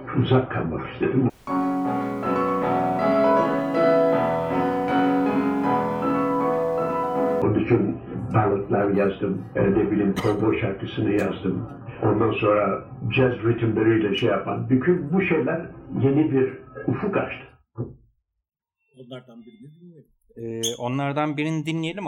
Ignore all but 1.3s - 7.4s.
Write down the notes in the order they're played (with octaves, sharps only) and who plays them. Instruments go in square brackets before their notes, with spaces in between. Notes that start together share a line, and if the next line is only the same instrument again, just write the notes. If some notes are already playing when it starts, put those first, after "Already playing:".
[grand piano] C#3 F#3 C#4 C#6
B2 G#3 C#4
F#2 F#3 B3 E6
C#6
C#6
E2 B2 F#3 C#4
C#3 G#3 C#4 E5
E5
B4
C#3 E3 B3 C#5
C#3 E3 B3 E5
E2 B2 B3
F#2 F#3 B3
C#3 F#3 B3 F#5
F#2 C#3 G#3 G#5
E2 B2 G#3 B3 B5
C#3 E3 B3 E6
C#6
B5
E2 E3 B3 C#6
F#2 C#3 E3 B3 E6
B5
F#5
F#2 E3 G#3 B3 E5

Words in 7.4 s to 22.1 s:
Onun için ballatlar yazdım. Ne bileyim kovboy şarkısını yazdım. Ondan sonra jazz ritimleriyle şey yapan. Bütün bu şeyler yeni bir ufuk açtı. Onlardan birini dinleyelim. Ee, onlardan birini dinleyelim.